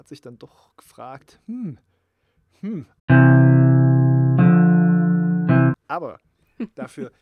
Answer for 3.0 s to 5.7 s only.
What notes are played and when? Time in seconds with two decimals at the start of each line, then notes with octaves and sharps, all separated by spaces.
3.10 C3 E3
4.38 D3 F3
5.49 C3 E3